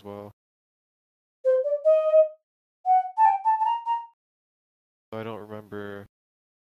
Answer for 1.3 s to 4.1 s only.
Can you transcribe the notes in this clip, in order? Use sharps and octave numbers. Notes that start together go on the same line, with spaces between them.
C5
D5
D#5
F#5
A5
G5
A5
A5
A#5
A#5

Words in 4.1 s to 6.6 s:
I don't remember.